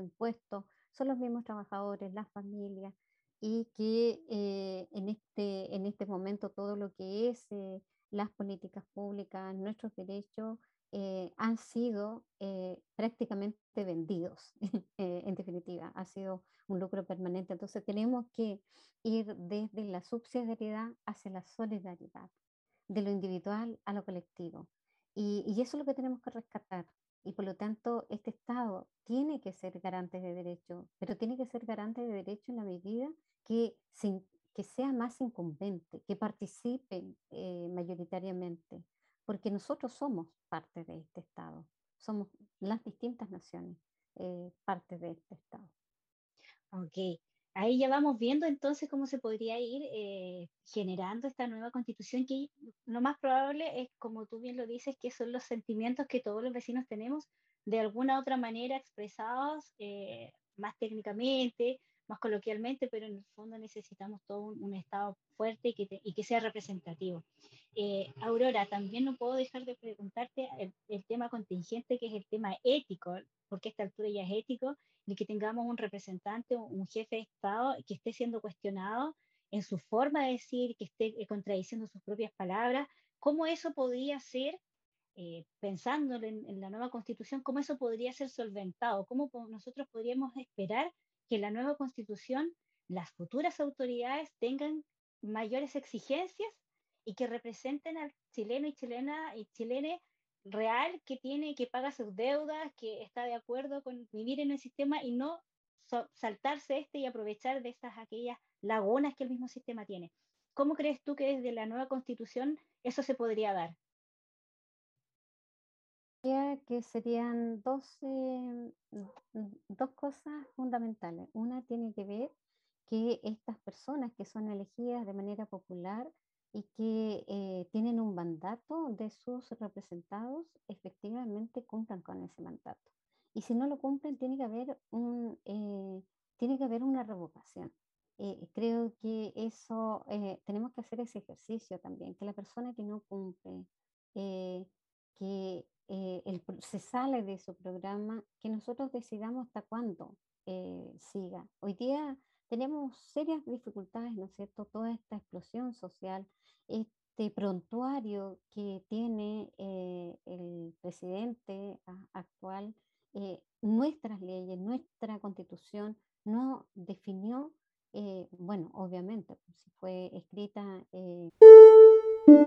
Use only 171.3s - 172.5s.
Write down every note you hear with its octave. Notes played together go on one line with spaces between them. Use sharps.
A4
D4